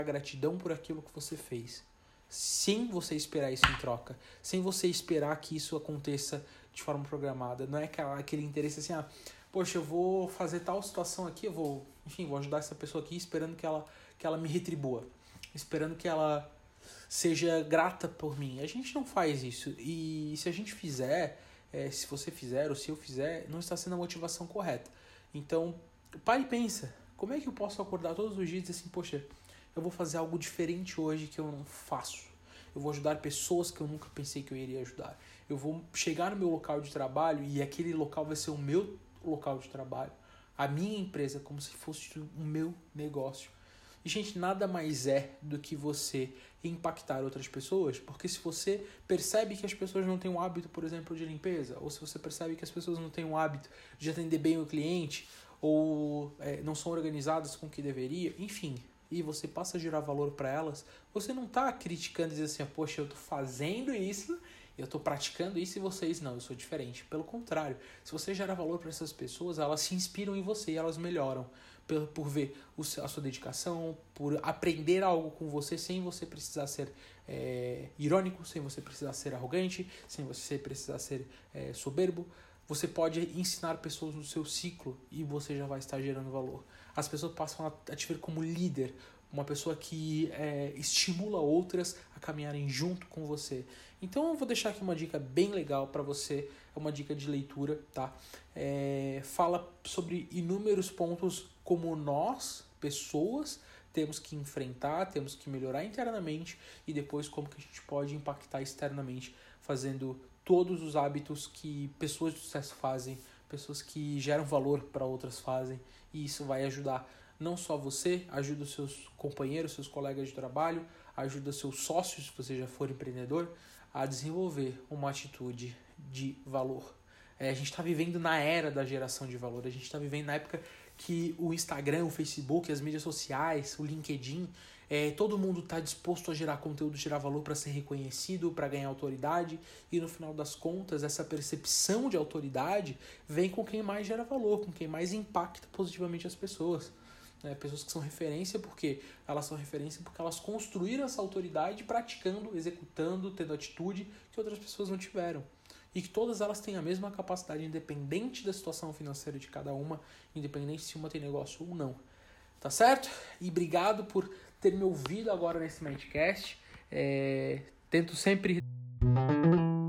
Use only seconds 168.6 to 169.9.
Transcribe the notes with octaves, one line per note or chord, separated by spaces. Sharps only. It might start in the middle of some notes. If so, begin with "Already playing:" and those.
Already playing: B2
B2
C3
D3
E3
F3
E3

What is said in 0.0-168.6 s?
gratidão por aquilo que você fez sem você esperar isso em troca, sem você esperar que isso aconteça de forma programada. Não é aquele interesse assim, ah, poxa, eu vou fazer tal situação aqui, eu vou, enfim, vou ajudar essa pessoa aqui esperando que ela, que ela me retribua, esperando que ela seja grata por mim. A gente não faz isso. E se a gente fizer, é, se você fizer ou se eu fizer, não está sendo a motivação correta. Então, pare e pensa, como é que eu posso acordar todos os dias e dizer assim, poxa, eu vou fazer algo diferente hoje que eu não faço. Eu vou ajudar pessoas que eu nunca pensei que eu iria ajudar. Eu vou chegar no meu local de trabalho e aquele local vai ser o meu local de trabalho, a minha empresa, como se fosse o meu negócio. E, gente, nada mais é do que você impactar outras pessoas, porque se você percebe que as pessoas não têm um hábito, por exemplo, de limpeza, ou se você percebe que as pessoas não têm um hábito de atender bem o cliente, ou é, não são organizadas com o que deveria, enfim, e você passa a gerar valor para elas, você não está criticando e dizendo assim, poxa, eu estou fazendo isso, eu estou praticando isso e vocês não, eu sou diferente. Pelo contrário, se você gera valor para essas pessoas, elas se inspiram em você e elas melhoram por, por ver a sua dedicação, por aprender algo com você sem você precisar ser é, irônico, sem você precisar ser arrogante, sem você precisar ser é, soberbo. Você pode ensinar pessoas no seu ciclo e você já vai estar gerando valor. As pessoas passam a te ver como líder, uma pessoa que é, estimula outras a caminharem junto com você. Então eu vou deixar aqui uma dica bem legal para você, é uma dica de leitura, tá? É, fala sobre inúmeros pontos como nós, pessoas, temos que enfrentar, temos que melhorar internamente e depois como que a gente pode impactar externamente, fazendo todos os hábitos que pessoas de sucesso fazem, pessoas que geram valor para outras fazem, e isso vai ajudar não só você, ajuda os seus companheiros, seus colegas de trabalho, ajuda seus sócios, se você já for empreendedor, a desenvolver uma atitude de valor. É, a gente está vivendo na era da geração de valor, a gente está vivendo na época que o Instagram, o Facebook, as mídias sociais, o LinkedIn, é, todo mundo está disposto a gerar conteúdo, gerar valor para ser reconhecido, para ganhar autoridade, e no final das contas, essa percepção de autoridade vem com quem mais gera valor, com quem mais impacta positivamente as pessoas. Né? Pessoas que são referência porque elas são referência porque elas construíram essa autoridade praticando, executando, tendo atitude que outras pessoas não tiveram e que todas elas têm a mesma capacidade, independente da situação financeira de cada uma, independente se uma tem negócio ou não. Tá certo? E obrigado por ter me ouvido agora nesse Mindcast. É, tento sempre